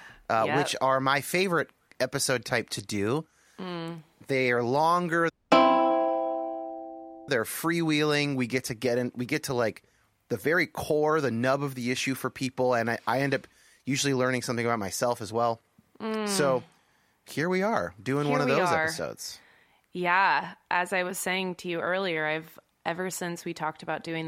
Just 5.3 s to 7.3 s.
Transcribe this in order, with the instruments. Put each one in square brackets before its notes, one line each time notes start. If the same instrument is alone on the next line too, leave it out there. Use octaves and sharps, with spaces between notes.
[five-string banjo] C4 E4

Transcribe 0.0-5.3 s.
uh, Yep. which are my favorite episode type to do. They are longer.